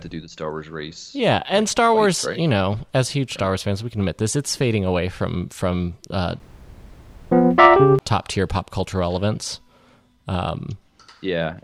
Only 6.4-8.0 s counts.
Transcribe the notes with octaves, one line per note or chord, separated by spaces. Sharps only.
F3 B3
F4 D5 E5 F#5 A#5 D6
C#3 G4